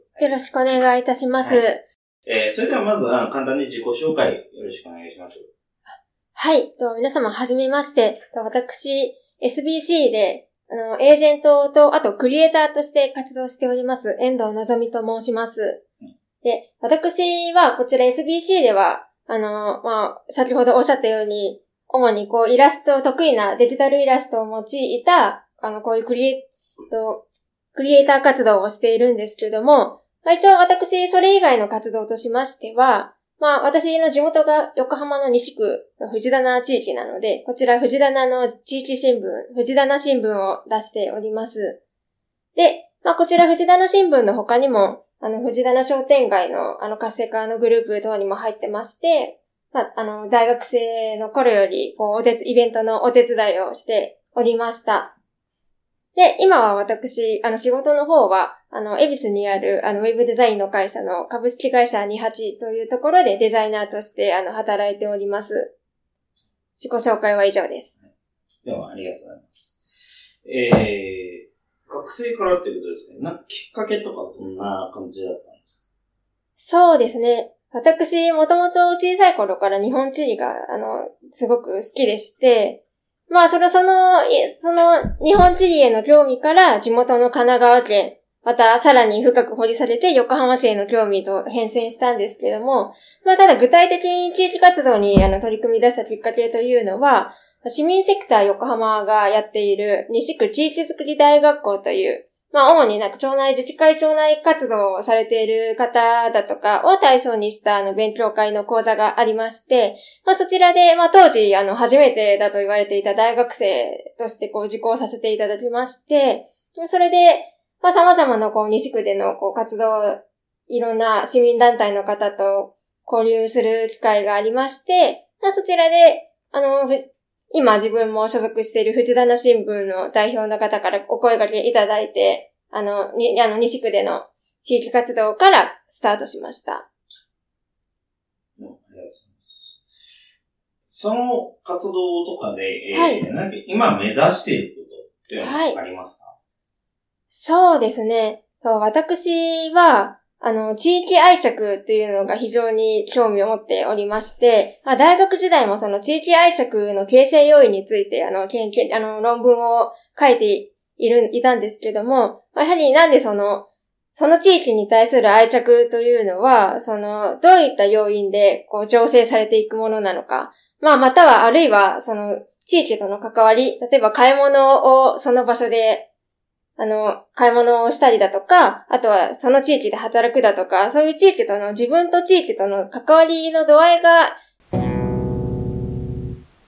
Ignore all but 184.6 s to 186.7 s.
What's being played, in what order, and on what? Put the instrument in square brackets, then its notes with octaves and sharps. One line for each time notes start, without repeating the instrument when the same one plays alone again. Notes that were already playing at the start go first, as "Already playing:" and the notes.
[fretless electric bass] D#1 C2 B2 F#3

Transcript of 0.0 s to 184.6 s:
よろしくお願いいたします。はい、えー、それではまずは簡単に自己紹介よろしくお願いします。はい。皆様、はじめまして。私、SBC で、あの、エージェントと、あと、クリエイターとして活動しております、遠藤のぞみと申します。で、私はこちら SBC では、あの、まあ、先ほどおっしゃったように、主にこう、イラスト、得意なデジタルイラストを用いた、あの、こういうクリエイ ト、クリエイター活動をしているんですけども、まあ、一応私、それ以外の活動としましては、まあ、私の地元が横浜の西区の藤棚地域なので、こちら藤棚の地域新聞、藤棚新聞を出しております。で、まあ、こちら藤棚新聞の他にも、あの、藤棚商店街の、あの、活性化のグループ等にも入ってまして、まあ、あの、大学生の頃より、こう、お手、イベントのお手伝いをしておりました。で、今は私、あの、仕事の方は、あの、恵比寿にある、あの、ウェブデザインの会社の株式会社28というところでデザイナーとして、あの、働いております。自己紹介は以上です。では、ありがとうございます。えー、学生からっていうことですね。なんかきっかけとかどんな感じだったんですか？そうですね。私、もともと小さい頃から日本地理が、あの、すごく好きでして、まあ、それはその、その、日本地理への興味から地元の神奈川県、またさらに深く掘りされて横浜市への興味と変遷したんですけども、まあ、ただ具体的に地域活動にあの取り組み出したきっかけというのは、市民セクター横浜がやっている西区地域づくり大学校という、まあ、主になんか町内、自治会町内活動をされている方だとかを対象にしたあの勉強会の講座がありまして、まあ、そちらで、まあ、当時、あの、初めてだと言われていた大学生としてこう受講させていただきまして、それで、まあ、様々なこう、西区でのこう活動、いろんな市民団体の方と交流する機会がありまして、まあ、そちらで、あの、今自分も所属している藤棚新聞の代表の方からお声掛けいただいて、あの、に、あの、西区での地域活動からスタートしました。ありがとうございます。その活動とかで、えー、はい、なんか今目指していることってありますか、はい、そうですね。私は、あの、地域愛着っていうのが非常に興味を持っておりまして、まあ、大学時代もその地域愛着の形成要因について、あの、研究、あの、論文を書いている、いたんですけども、やはりなんでその、その地域に対する愛着というのは、その、どういった要因で、こう、醸成されていくものなのか。まあ、または、あるいは、その、地域との関わり、例えば買い物をその場所であの、買い物をしたりだとか、あとはその地域で働くだとか、そういう地域との、自分と地域との関わりの度合いが